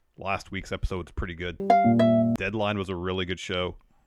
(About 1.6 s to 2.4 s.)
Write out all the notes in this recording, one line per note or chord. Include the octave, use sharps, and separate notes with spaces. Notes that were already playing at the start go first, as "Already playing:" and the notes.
Already playing: G3
F5
A#2
E5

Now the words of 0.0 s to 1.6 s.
Last week's episode was pretty good.